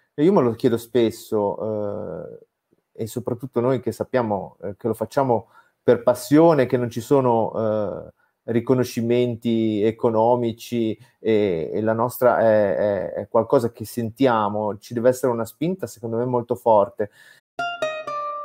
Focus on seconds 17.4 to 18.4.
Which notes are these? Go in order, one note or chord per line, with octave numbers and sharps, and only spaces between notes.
F5
D#5
D5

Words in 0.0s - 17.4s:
E io me lo chiedo spesso, eh, e soprattutto noi che sappiamo eh, che lo facciamo per passione, che non ci sono eh, riconoscimenti economici e, e la nostra è, è, qualcosa che sentiamo, ci deve essere una spinta secondo me molto forte.